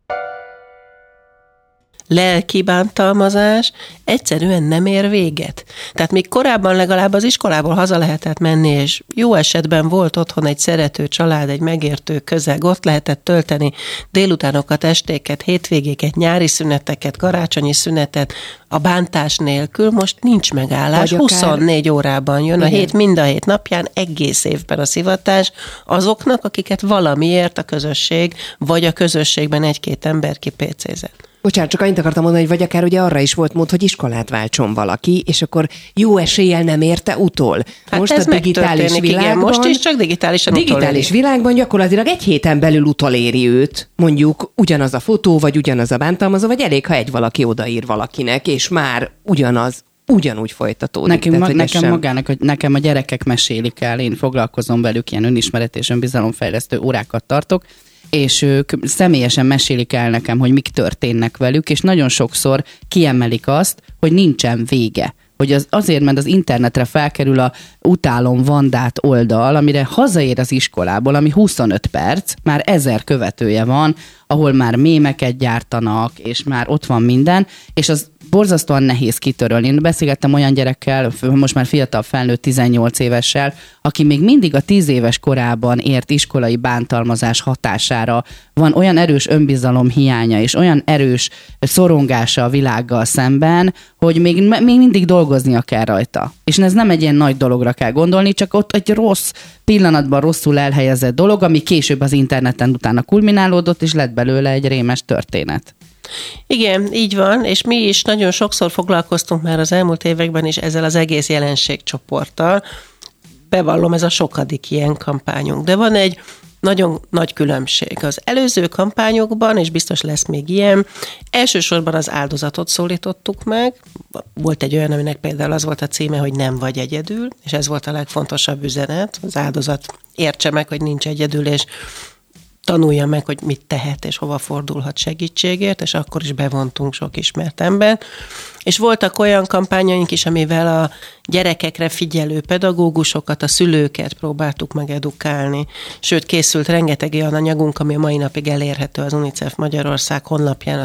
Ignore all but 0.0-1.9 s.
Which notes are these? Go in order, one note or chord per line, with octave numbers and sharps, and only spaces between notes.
B4 D5 F5 F#5